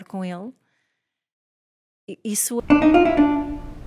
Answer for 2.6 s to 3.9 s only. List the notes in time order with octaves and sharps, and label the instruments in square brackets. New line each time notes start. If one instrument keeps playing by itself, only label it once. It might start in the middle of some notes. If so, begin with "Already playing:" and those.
[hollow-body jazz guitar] D4
D#4
F4
E4
D4